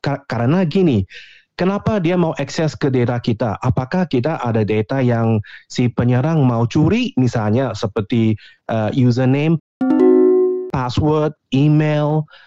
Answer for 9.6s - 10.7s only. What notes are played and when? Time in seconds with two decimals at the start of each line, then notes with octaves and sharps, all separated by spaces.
9.81 C4
9.90 D#4
10.00 F#4